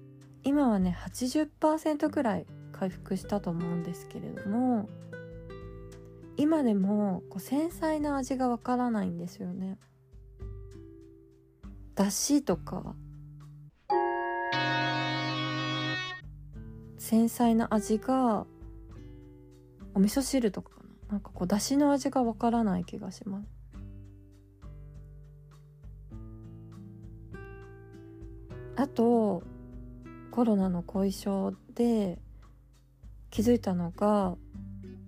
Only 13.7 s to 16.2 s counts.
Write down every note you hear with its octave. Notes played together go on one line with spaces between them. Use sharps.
F4 G4 C#5 F5 G#5 A#5
C3 D#4 F#4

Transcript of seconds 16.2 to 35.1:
繊細な味が、お味噌汁とかかな。なんかこう、だしの味がわからない気がします。あと、コロナの後遺症で気づいたのが、